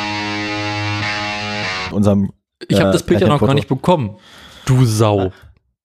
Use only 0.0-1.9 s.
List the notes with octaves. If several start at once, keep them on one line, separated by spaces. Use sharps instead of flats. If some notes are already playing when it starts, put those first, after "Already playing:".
Already playing: G#2
G#2
F#2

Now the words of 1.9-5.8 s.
unserem. Ich habe äh, das Bild ja noch gar nicht bekommen. Du Sau.